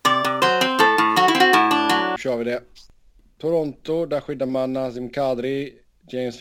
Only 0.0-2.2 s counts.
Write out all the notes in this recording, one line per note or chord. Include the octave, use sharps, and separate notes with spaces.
C3 D5
C3
F#3 C5
C4
A2 A4
A2
F#3 F#4
E4
C4
F#4
A2 E4
D4
F#3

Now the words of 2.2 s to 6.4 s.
kör vi det. Toronto, där skyddar man Nazim Kadri, James